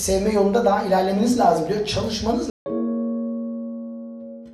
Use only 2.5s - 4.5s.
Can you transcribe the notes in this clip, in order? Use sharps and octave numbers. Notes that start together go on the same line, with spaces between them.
A#3 E4 G#4 C#5